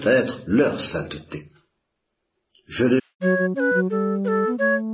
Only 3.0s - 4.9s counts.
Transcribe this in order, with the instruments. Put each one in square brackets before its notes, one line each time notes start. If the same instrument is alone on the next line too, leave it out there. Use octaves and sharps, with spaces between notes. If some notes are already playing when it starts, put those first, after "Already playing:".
[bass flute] F#3 [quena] C#5
[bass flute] F#3
[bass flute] C#4 [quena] C#5
[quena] B4
[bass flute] F#3
[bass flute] G3 [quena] A4
[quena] B4
A4
[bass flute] B3
[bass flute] A3 [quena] C#5